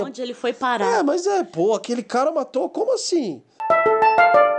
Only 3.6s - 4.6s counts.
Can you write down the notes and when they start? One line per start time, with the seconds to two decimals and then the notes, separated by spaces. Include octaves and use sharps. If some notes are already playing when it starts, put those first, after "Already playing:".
Already playing: A5
3.70 E5
3.86 A4
4.02 A5
4.18 F5
4.34 D5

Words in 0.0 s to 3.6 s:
Onde ele foi É, parar? mas é, pô, aquele cara matou, como assim?